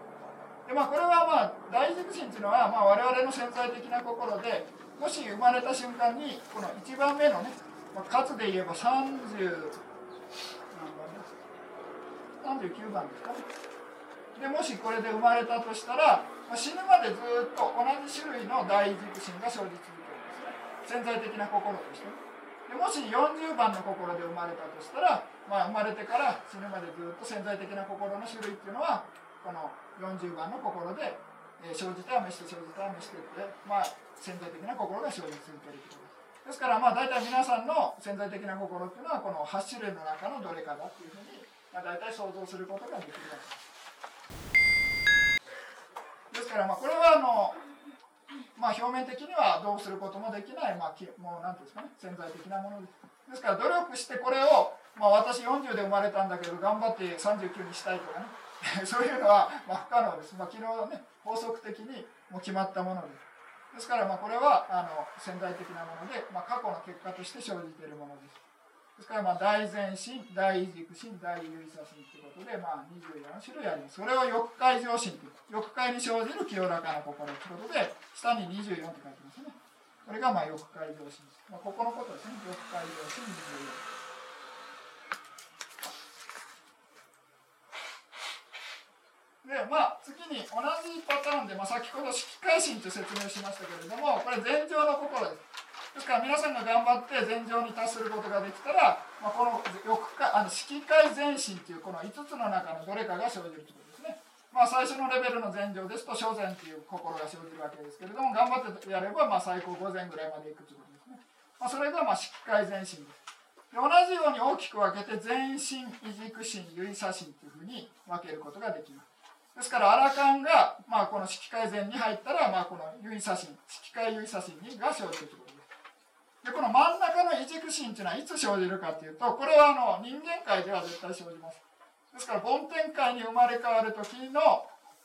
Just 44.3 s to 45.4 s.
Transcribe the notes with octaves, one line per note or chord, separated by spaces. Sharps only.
C7
G#6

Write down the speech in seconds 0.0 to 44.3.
でまあ、これはまあ大軸心というのはまあ我々の潜在的な心で もし生まれた瞬間にこの1番目のね、まあ、数で言えば30何 番で す39番ですかね。でもしこれで生まれたとしたら、まあ、死ぬまでずっと同じ種類の大軸心が生じ続けるんですね。潜在的な心としてで もし40番の心で生まれたとしたら、まあ、生まれてから死ぬまでずっと潜在的な心の種類っていうのは この40番の心で、えー、生じては召して生じては召してって、まあ、潜在的な心が生じ続けるということです。ですからまあ大体皆さんの潜在的な心っていうのはこの8種類の中のどれかだっていうふうにまあ、大体想像することができるわけ